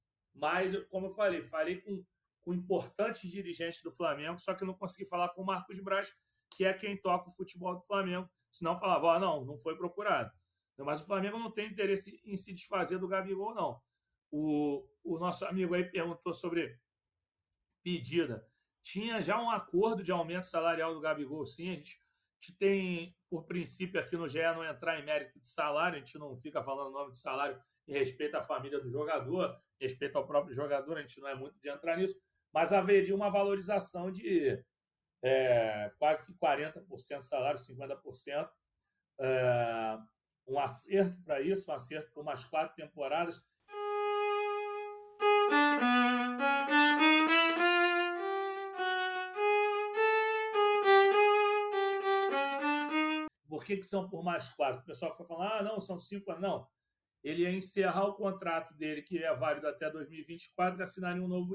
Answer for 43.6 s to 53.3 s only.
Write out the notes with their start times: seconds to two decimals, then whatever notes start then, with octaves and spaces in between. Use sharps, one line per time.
43.74 G#4
45.21 G#4
45.51 D4
45.80 B3
46.39 C#4
46.69 D4
46.99 D#4
47.29 E4
47.58 F4
48.17 G4
48.76 F#4
49.36 G#4
49.95 A4
50.54 G#4
50.84 G4
51.13 G#4
51.72 G4
52.02 G4
52.31 C#4
52.61 D4
52.91 D#4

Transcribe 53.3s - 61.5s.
Por que, que são por mais quatro? O pessoal fica falando, ah, não, são cinco anos. Não. Ele ia encerrar o contrato dele, que é válido até 2024, e assinar um novo